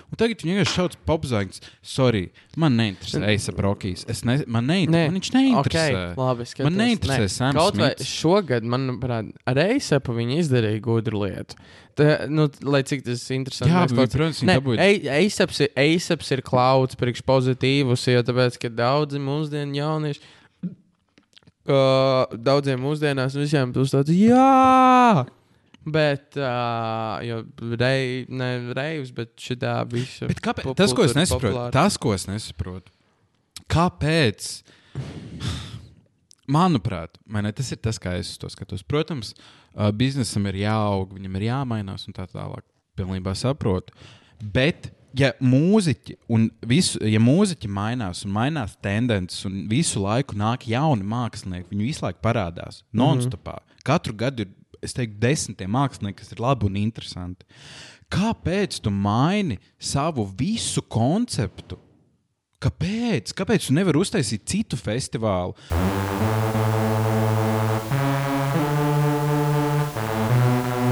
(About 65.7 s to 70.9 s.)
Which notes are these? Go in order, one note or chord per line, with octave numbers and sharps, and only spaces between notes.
E2
F#2
G2
A2
A2
C#3
E3
D3
A2
B2
B2